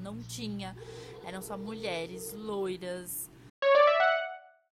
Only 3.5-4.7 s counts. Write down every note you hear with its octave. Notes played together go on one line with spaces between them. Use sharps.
C#5
D5
E5
F#5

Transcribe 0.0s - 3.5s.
não tinha. Eram só mulheres loiras,